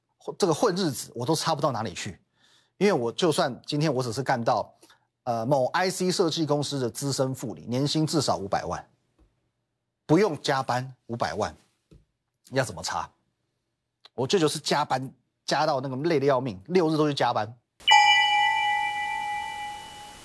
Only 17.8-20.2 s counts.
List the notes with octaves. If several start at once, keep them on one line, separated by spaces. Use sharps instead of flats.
G#5 A5 B6 D7 F#7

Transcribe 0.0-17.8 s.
这个混日子，我都差不到哪里去。因为我就算今天我只是干到 呃某 IC 设计公司的资深副理，年薪至少五百万，不用加班五百万，要怎么差？我舅舅是加班加到那个累得要命，六日都去加班，